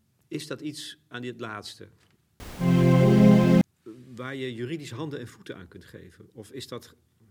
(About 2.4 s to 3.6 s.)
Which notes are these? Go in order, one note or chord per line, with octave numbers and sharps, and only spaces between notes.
C3 F3 C4 C5
C3 F3 G#3 C4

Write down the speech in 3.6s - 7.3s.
waar je juridisch handen en voeten aan kunt geven? Of is dat